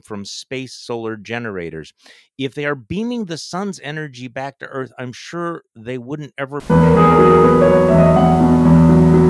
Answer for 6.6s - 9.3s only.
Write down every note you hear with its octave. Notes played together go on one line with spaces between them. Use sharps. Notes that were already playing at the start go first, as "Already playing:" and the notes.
E2 B4
A#4
E2 G#4
A#4
F#3 G#4
A#4
B2 B4
C#5
F#3
E2 E5
D#5
E2 F#5
B2
E2
F#3
F#3